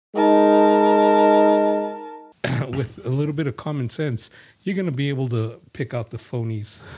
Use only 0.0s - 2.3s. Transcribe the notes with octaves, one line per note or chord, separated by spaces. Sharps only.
G#3 D#4 A#4 A5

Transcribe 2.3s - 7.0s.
with a little bit of common sense, you're going to be able to pick out the phonies.